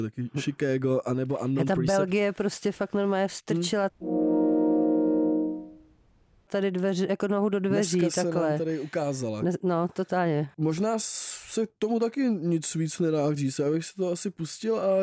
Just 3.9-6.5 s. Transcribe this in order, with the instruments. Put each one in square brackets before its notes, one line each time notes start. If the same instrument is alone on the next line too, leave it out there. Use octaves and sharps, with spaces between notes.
[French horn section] F3 F#3 A#3 D#4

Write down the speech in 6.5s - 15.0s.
tady dveře, jako nohu do dveří, Dneska takhle. se nám tady ukázala. No, totálně. Možná se tomu taky nic víc nedá říct, já bych si to asi pustil a